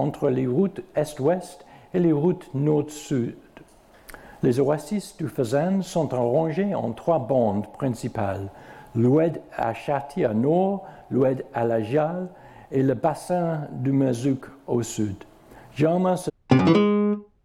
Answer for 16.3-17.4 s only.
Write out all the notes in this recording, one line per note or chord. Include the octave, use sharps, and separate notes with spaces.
C3
F#2
E3
G#3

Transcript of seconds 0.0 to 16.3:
entre les routes est-ouest et les routes nord-sud. Les oasis du Fazan sont arrangés en trois bandes principales, l'oued à Chati à nord, l'oued à la Jal et le bassin du Mazouk au sud. Jama se